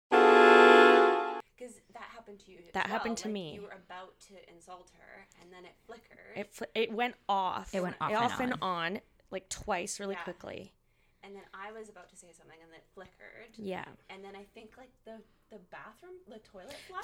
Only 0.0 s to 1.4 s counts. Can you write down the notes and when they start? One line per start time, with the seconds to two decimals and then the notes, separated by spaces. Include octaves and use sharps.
0.12 B3 D4 F4 F#4 G#4 A4